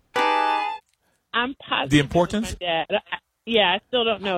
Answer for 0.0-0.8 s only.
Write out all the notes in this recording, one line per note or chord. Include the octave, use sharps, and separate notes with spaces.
D#4 G4 G#4 B4 A5